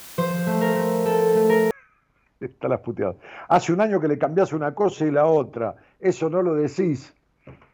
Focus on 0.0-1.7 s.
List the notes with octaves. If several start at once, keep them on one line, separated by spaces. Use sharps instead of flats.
F3 C5
A3
A#4
A3
C4 A4
A3
A#4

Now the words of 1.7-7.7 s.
está las puteadas, hace un año que le cambias una cosa y la otra, eso no lo decís.